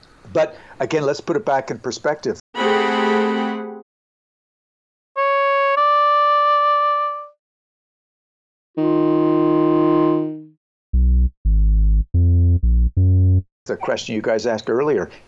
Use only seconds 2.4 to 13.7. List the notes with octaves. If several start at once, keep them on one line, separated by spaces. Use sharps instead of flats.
A3 C4 G4 G#4 F#5 B5
C#5
D5
D#3 F4
B1
G#1
F2
A#1
F#2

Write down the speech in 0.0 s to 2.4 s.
but again, let's put it back in perspective.